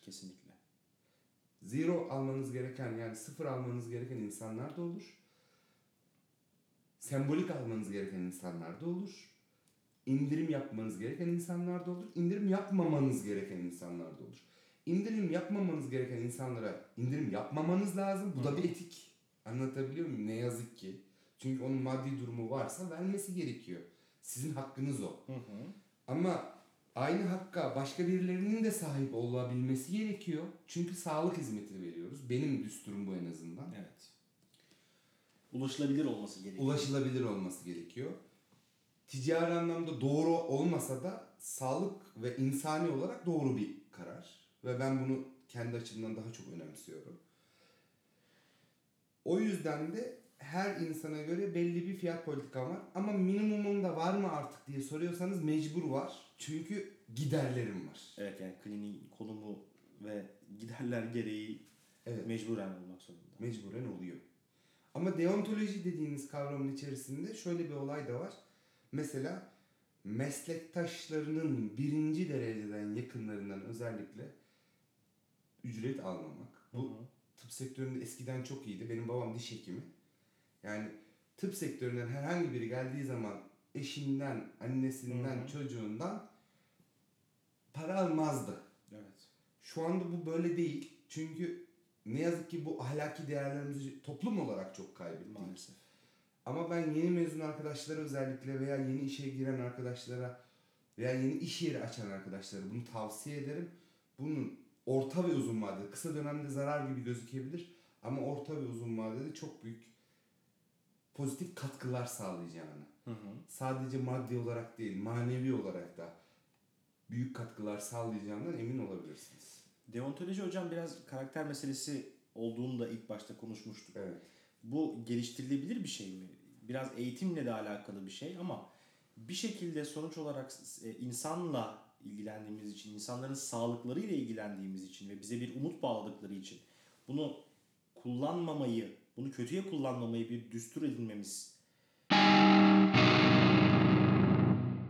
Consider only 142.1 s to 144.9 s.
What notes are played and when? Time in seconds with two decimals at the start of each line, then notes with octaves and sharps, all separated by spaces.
142.11 G3 D#4 G5 G#5
142.94 G2 B2 D3 F#3 D#4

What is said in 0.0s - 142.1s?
Kesinlikle. Zero almanız gereken yani sıfır almanız gereken insanlar da olur. Sembolik almanız gereken insanlar da olur. İndirim yapmanız gereken insanlar da olur. İndirim yapmamanız gereken insanlar da olur. İndirim yapmamanız gereken insanlara indirim yapmamanız lazım. Bu da bir etik. Anlatabiliyor muyum? Ne yazık ki. Çünkü onun maddi durumu varsa vermesi gerekiyor. Sizin hakkınız o. Hı hı. Ama aynı hakka başka birilerinin de sahip olabilmesi gerekiyor. Çünkü sağlık hizmeti veriyoruz. Benim düsturum bu en azından. Evet. Ulaşılabilir olması gerekiyor. Ulaşılabilir olması gerekiyor. Ticari anlamda doğru olmasa da sağlık ve insani olarak doğru bir karar. Ve ben bunu kendi açımdan daha çok önemsiyorum. O yüzden de her insana göre belli bir fiyat politikam var. Ama minimumunda var mı artık diye soruyorsanız mecbur var. Çünkü giderlerim var. Evet yani kliniğin konumu ve giderler gereği Evet. mecburen olmak zorunda. Mecburen oluyor. Ama deontoloji dediğiniz kavramın içerisinde şöyle bir olay da var. Mesela meslektaşlarının birinci dereceden yakınlarından özellikle ücret almamak. Bu Hı hı. tıp sektöründe eskiden çok iyiydi. Benim babam diş hekimi. Yani tıp sektöründen herhangi biri geldiği zaman eşinden, annesinden, Hı hı. çocuğundan para almazdı. Evet. Şu anda bu böyle değil. Çünkü ne yazık ki bu ahlaki değerlerimizi toplum olarak çok kaybettik. Maalesef. Ama ben yeni mezun arkadaşlara özellikle veya yeni işe giren arkadaşlara veya yeni iş yeri açan arkadaşlara bunu tavsiye ederim. Bunun orta ve uzun vadede, kısa dönemde zarar gibi gözükebilir ama orta ve uzun vadede çok büyük pozitif katkılar sağlayacağını. Hı hı. Sadece maddi olarak değil, manevi olarak da büyük katkılar sağlayacağından emin olabilirsiniz. Deontoloji hocam biraz karakter meselesi olduğunu da ilk başta konuşmuştuk. Evet. Bu geliştirilebilir bir şey mi? Biraz eğitimle de alakalı bir şey ama bir şekilde sonuç olarak e, insanla ilgilendiğimiz için, insanların sağlıklarıyla ilgilendiğimiz için ve bize bir umut bağladıkları için bunu kullanmamayı, bunu kötüye kullanmamayı bir düstur edinmemiz